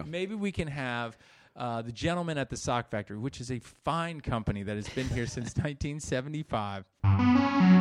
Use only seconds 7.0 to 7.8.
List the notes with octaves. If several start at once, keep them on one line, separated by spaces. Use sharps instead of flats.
G2
B3
C#4
F#3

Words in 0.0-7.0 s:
Maybe we can have uh, the gentleman at the Sock Factory, which is a fine company that has been here since 1975.